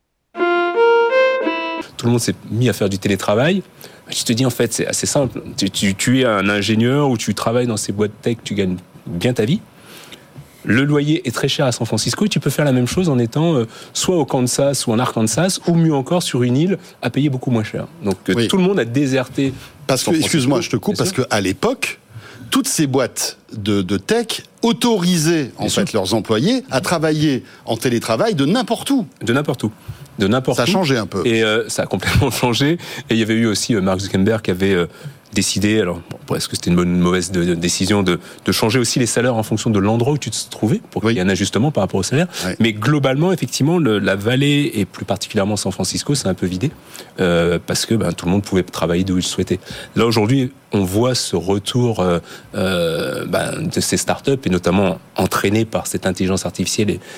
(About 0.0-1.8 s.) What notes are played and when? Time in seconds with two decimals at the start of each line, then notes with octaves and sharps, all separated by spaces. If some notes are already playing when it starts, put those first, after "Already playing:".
0.36 F4
0.76 A#4
1.11 C5
1.43 E4